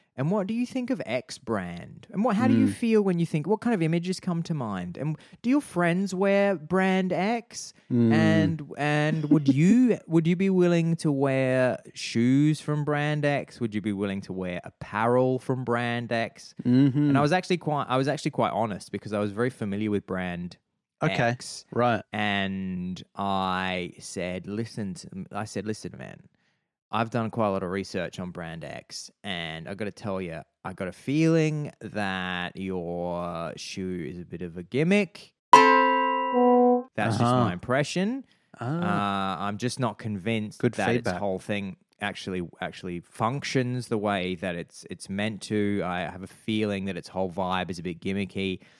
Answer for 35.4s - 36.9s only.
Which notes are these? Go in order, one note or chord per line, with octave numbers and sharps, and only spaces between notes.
C4 A4 C5 B5
B3